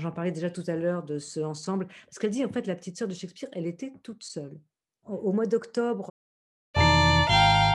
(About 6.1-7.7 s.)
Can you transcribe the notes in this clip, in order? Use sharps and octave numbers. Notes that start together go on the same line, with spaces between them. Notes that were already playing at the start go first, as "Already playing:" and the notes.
E1 E2 D#3 D5 A5 A#5 C7
G#1 F5 G5 A#5 G7